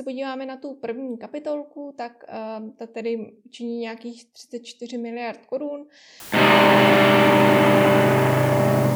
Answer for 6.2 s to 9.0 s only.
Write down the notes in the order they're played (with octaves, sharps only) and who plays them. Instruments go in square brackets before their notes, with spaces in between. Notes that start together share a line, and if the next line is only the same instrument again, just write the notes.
[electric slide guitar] G#2 C3 G3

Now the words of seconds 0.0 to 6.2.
podíváme na tu první kapitolku, tak ta tedy činí nějakých 34 miliard korun.